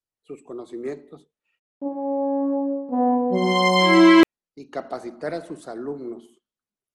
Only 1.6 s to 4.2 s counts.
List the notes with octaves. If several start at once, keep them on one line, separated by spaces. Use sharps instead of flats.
C#4
B3
F#3 C6
E4